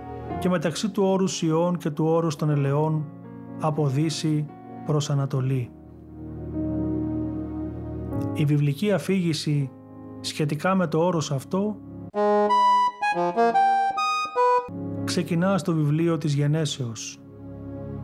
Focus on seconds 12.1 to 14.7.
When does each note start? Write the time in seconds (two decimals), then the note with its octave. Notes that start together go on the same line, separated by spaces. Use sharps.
12.15 G#3
12.49 B5
13.02 G#5
13.15 F3
13.36 A#3
13.54 G5
13.97 D#6
14.36 B4